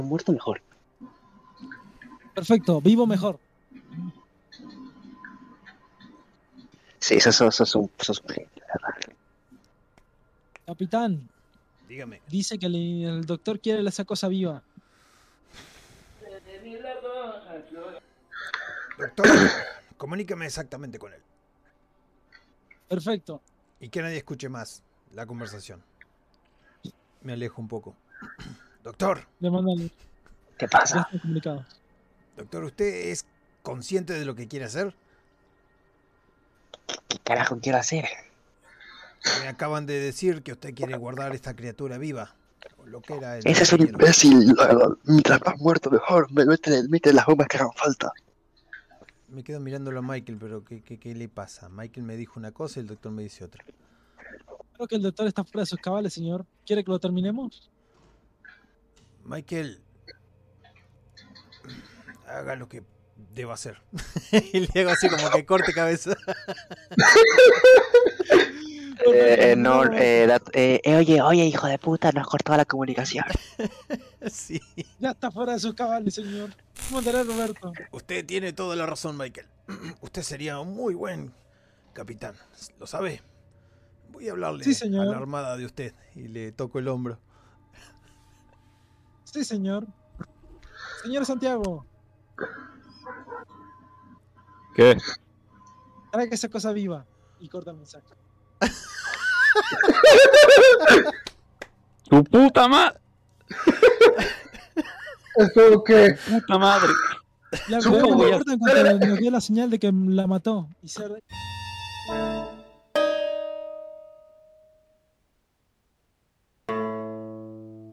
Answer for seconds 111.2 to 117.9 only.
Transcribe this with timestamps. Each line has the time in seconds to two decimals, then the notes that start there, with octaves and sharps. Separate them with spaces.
111.30 C#2 F#2 A2 A5 A#5
112.08 G#1 D3 A3 A#3 E4 F5
112.95 D#4 D5
116.69 A2